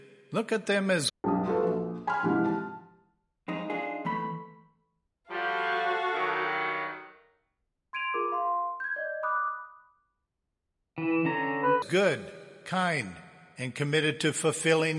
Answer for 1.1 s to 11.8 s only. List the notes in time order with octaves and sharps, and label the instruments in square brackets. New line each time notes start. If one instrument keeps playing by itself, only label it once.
[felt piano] B1 G2 D#6
F4 F#4 A4 B4
A#1
G#5 B5 C6 F6
G#2 C3 E3 F3
A5
[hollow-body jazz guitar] F2 G#3 D#4
D4 D#4 F4 G#4
E3 A3 B5
[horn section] F3 G3 [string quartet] F#4 A4 F5
[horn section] G2 D#3 F#3
[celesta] C6 G#6 D7 D#7 F7
F4 G#4 A#4 D6
F5 C6
G6 G#6
D5 D#5
B5 D6 D#6 F#6
[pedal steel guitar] E3
D3 C#4 A#5
[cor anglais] B4